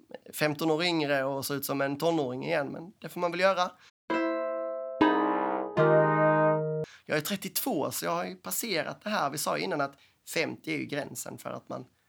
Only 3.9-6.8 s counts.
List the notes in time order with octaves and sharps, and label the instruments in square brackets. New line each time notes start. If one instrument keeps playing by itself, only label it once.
[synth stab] E4 [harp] C5 E5
[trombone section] C2 [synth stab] D#4 [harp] G#4 A5 B5
[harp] D#3 A#4 [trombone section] G#3 D#4 [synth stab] F4 G4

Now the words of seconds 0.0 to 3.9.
15 år yngre och ser ut som en tonåring igen, men det får man väl göra.